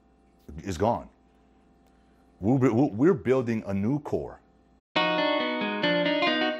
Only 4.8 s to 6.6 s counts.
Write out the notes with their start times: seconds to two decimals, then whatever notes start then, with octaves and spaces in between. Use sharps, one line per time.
4.96 F3 D#4 F#4
5.18 D4
5.40 B3
5.61 G#3
5.83 F3 D4
6.06 D4 D#4
6.22 F4
6.27 B3 D#4
6.41 F#4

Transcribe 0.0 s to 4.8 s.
is gone. We're building a new core,